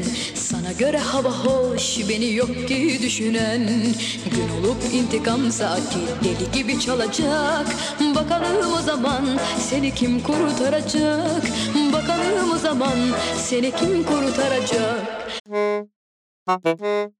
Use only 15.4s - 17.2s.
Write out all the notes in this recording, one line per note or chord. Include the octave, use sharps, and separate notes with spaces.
G#3
F#3
E3
G#3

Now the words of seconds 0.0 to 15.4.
Sana göre hava hoş beni yok ki düşünen. Gün olup intikam saati deli gibi çalacak. Bakalım o zaman seni kim kurtaracak? Bakalım o zaman seni kim kurtaracak?